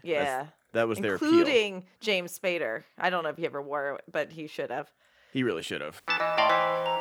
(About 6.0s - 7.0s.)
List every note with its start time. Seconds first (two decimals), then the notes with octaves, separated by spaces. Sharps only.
6.08 E3 B3 A5
6.20 E3 D#5
6.38 A2 D5 D#5 F5 G5 C6
6.49 E3 C5 B6
6.86 A#5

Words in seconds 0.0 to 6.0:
That's- Yeah, that was their appeal. including James Spader. I don't know if he ever wore it, but he should have. He really should have.